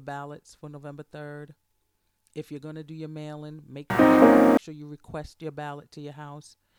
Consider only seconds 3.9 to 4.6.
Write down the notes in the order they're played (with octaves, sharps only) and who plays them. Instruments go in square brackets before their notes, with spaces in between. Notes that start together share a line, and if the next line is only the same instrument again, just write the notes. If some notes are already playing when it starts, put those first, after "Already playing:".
Already playing: [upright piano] C2 A#2 F#3
[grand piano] C4 D#4
A#3 C#4